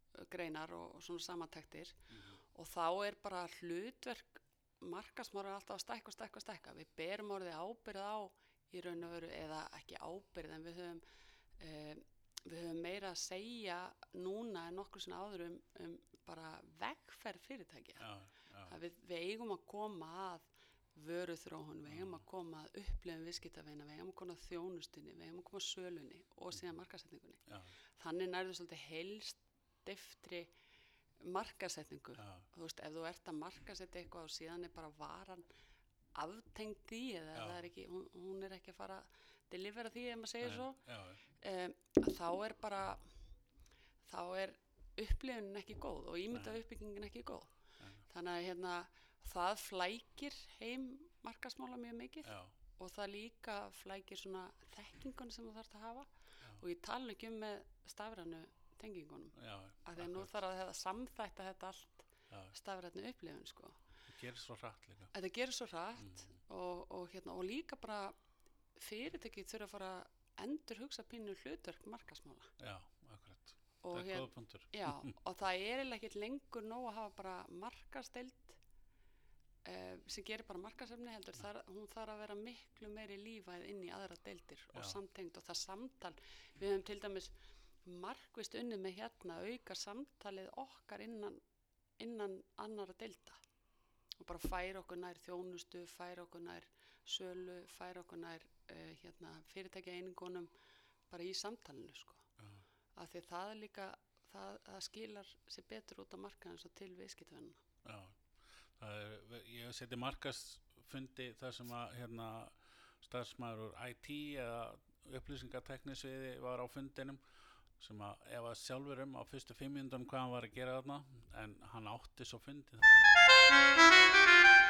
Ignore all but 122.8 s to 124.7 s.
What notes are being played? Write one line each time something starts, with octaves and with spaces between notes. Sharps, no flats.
A5
G#5
F5
C5
C#4
E4
F#4
G4
F4
G5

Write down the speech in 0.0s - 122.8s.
greinar og, og svona samantektir og þá er bara hlutverk markasmára alltaf að stækka stækka stækka. Við berum orðið ábyrð á í raun og veru eða ekki ábyrð en við höfum eh, við höfum meira að segja núna en nokkur svona áður um, um bara vegferð fyrirtækja já, já, við, við eigum að koma að vöruþróhun, við eigum að koma að upplifum viðskiptaveina, við eigum að koma að þjónustunni, við eigum að koma að sölunni og síðan markasetningunni. já, Þannig nærðu svolítið heilstiftri markasetningu. Já. Þú veist, ef þú ert að markasetja eitthvað og síðan er bara varan aftengd í eða Já. það er ekki, hún, hún er ekki að fara að delivera því ef maður segir svo, já, um, þá er bara, þá er upplifunin ekki góð og ímynda uppbyggingin ekki góð. Þannig að hérna, það flækir heim markasmála mjög mikið já, og það líka flækir svona þekkingun sem þú þarfst að hafa og ég tala ekki um með stafrænu tengingunum. Af því að nú þarf að samþætta þetta allt já, stafrænu upplifun, sko. það gerir svo hratt líka. Þetta gerir svo hratt og, og, hérna, og líka bara fyrirtæki þurfa að fara endur hugsa pínu hlutverk markasmála. Já, akkurat. Og það er hér-. Já, og það er ekkert lengur nóg að hafa bara markasteild uh, sem gerir bara markasefni heldur, þar, hún þarf að vera miklu meiri lífæð inn í aðra deildir og Já. samtengd og það samtal við höfum til dæmis markvist unnið með hérna auka samtalið okkar innan, innan annara deilda og bara færa okkur nær þjónustu, færa okkur nær sölu, færa okkur nær uh, hérna, fyrirtækja einingunum bara í samtalenu sko. Af því að það er líka, það, það skilar sér betur út á markaðin svo til viðskiptavennina. Já, er, ég seti markasfundi þar sem að hérna starfsmæður úr IT eða upplýsingateknisviði var á fundinum sem að ef að sjálfur um á fyrstu fimm minnundum hvað hann var að gera þarna en hann átti svo fundin